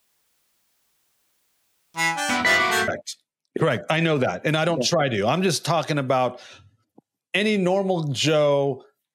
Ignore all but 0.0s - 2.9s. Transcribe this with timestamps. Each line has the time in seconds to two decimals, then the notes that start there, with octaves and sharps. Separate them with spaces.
1.97 E3 G#5 B5
2.17 D4 G5
2.30 B3 E4 E6
2.45 F3 G3 D#4 B4 E5 F5 B6
2.58 A#3 E4 F#4 D6
2.70 A3 A4 A#4 G6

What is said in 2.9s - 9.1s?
Correct. Correct. I know that. And I don't try to. I'm just talking about any normal Joe